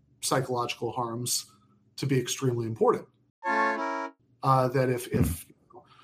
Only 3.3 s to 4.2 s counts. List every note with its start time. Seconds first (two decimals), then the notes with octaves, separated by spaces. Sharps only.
3.45 A3 C#4 F4 C#5 A5
3.75 C#4 E4 A#4